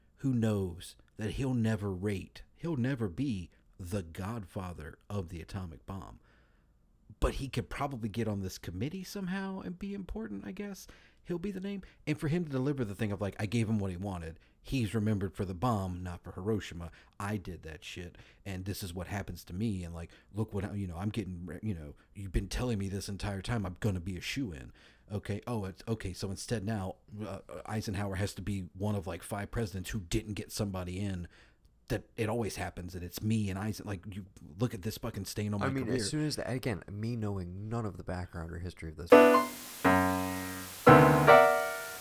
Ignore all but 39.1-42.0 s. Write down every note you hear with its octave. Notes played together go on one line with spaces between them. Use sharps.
B3 D4 E4
C6
F#2
D2 C3 D#3 B3 E6
A#4 D5 E5 F#5